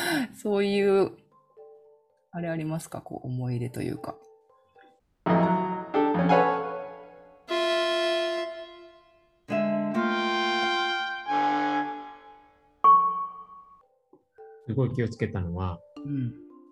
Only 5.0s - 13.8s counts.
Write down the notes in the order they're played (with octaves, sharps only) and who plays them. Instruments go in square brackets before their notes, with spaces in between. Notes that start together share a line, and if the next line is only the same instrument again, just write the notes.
[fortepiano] A1 F2 E3 F#3 D#5
F#3 A#5
D4 G4 A4
F2 C#4
A4 B4 C#5 F5 F#5 G#5
[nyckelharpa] F4 E5
[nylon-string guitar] D3 G#3 E5
[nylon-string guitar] A3 A#3 [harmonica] F4 [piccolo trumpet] G5
[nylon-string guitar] F5
[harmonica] D3 G#5
[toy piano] C#6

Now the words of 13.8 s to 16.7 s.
すごい気をつけたのは、うん。